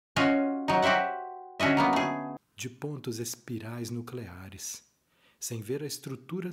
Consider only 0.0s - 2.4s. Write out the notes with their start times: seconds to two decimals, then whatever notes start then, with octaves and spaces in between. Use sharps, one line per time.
0.16 C#4 F4 F#4 D#5 F5
0.68 F#3 D#4
0.82 F#4 G4 C5 E5 F#5
1.60 D3 C#4 F#4 D#5 E5
1.77 F#3 A#3 B3
1.93 A3 G#4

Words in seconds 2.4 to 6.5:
de pontos espirais nucleares, sem ver a estrutura